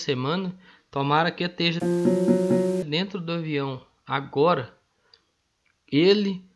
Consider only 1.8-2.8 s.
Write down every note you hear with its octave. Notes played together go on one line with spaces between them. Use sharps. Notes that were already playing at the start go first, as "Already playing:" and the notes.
F3
F#3
F#3
F#3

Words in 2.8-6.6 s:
dentro do avião agora. Ele,